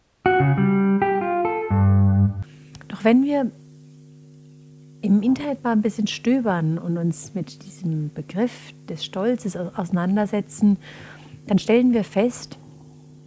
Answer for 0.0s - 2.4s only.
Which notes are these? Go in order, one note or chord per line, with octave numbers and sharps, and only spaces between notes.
F#4
C#3
G3
G4
F4
A4
G2